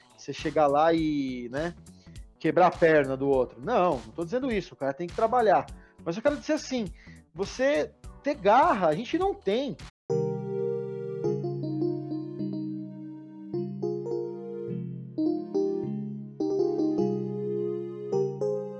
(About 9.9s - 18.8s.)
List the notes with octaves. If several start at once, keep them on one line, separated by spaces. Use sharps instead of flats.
C3 D#3 G3 G4 A#4
C#3 G3 F4 G#4
F4
D#4
F4
D#4
C#3 G3 D#4
D#4
C#3 F4
G3
F4 G#4
A#4
F4 G#4
C3 F3 G#3
D#4
F4
D#4 G4
C#3 G#3
D#4 G4
G4
F4 G#4
D#4 G4
C3 G3 F4 G#4
C#3 G3 G4 A#4
G#4 C5